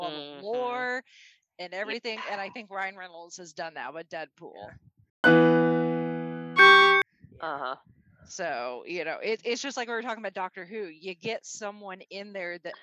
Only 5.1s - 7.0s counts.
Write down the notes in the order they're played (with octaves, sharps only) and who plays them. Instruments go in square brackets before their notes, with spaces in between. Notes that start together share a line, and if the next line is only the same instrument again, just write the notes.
[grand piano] E3 B3 F#6
[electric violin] G4 C#6 [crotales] G6 C#7